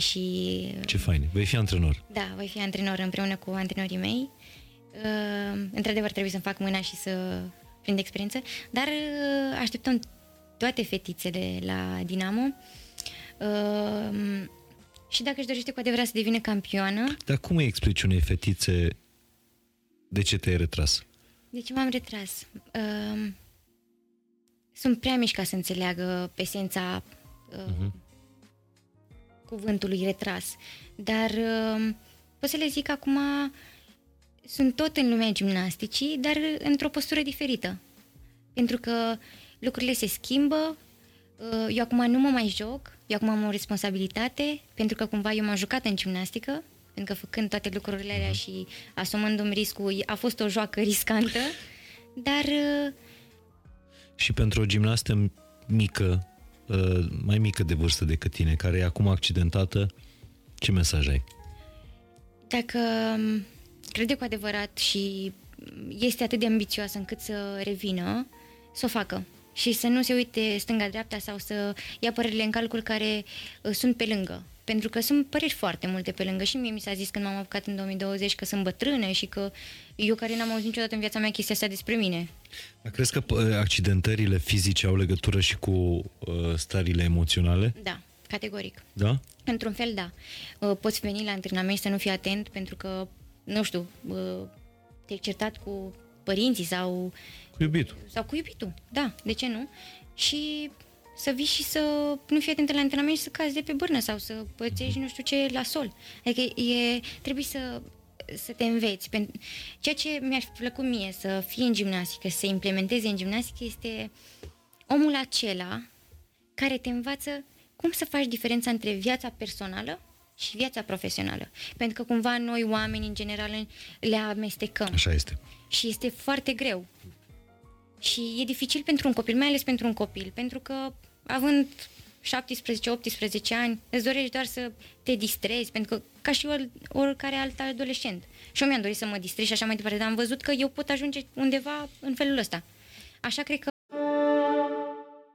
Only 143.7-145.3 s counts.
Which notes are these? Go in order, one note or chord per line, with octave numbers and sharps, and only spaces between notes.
D4 A4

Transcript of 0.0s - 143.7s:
și uh, Ce fain! Vei fi antrenor. Da, voi fi antrenor împreună cu antrenorii mei. Uh, într-adevăr, trebuie să-mi fac mâna și să prind experiență, dar uh, așteptăm toate fetițele la Dinamo. Uh, și dacă își dorește cu adevărat să devină campioană, Dar cum îi explici unei fetițe de ce te-ai retras? de ce m-am retras? Uh, sunt prea mici ca să înțeleagă esența uh, cuvântului retras. Dar uh, pot să le zic acum sunt tot în lumea gimnasticii, dar într-o postură diferită. Pentru că lucrurile se schimbă, uh, eu acum nu mă mai joc, eu acum am o responsabilitate, pentru că cumva eu m-am jucat în gimnastică, pentru că făcând toate lucrurile alea și asumându-mi riscul, a fost o joacă riscantă, dar uh, Și pentru o gimnastă mică, uh, mai mică de vârstă decât tine, care e acum accidentată, ce mesaj ai? dacă um, crede cu adevărat și este atât de ambițioasă încât să revină, să o facă și să nu se uite stânga-dreapta sau să ia părerile în calcul care uh, sunt pe lângă. Pentru că sunt păreri foarte multe pe lângă și mie mi s-a zis când m-am apucat în 2020 că sunt bătrână și că eu care n-am auzit niciodată în viața mea chestia asta despre mine. Dar crezi că uh, accidentările fizice au legătură și cu uh, stările emoționale? Da, categoric. Da? Într-un fel, da. Uh, Poți veni la antrenament și să nu fii atent pentru că, nu știu, uh, te-ai certat cu părinții sau, Cu iubitul. sau cu iubitul. Da, de ce nu? Și să vii și să nu fii atent la antrenament și să cazi de pe bârnă sau să pățești nu știu ce la sol. Adică e, trebuie să să te înveți. Pen- Ceea ce mi-ar fi plăcut mie să fie în gimnastică, să implementeze în gimnastică este omul acela care te învață cum să faci diferența între viața personală și viața profesională. Pentru că cumva noi oameni în general le amestecăm Așa este. Și este foarte greu. Și e dificil pentru un copil, mai ales pentru un copil, pentru că având 17-18 ani, îți dorești doar să te distrezi, pentru că ca și or, oricare alt adolescent. Și eu mi-am dorit să mă distrez și așa mai departe, dar am văzut că eu pot ajunge undeva în felul ăsta. Așa cred că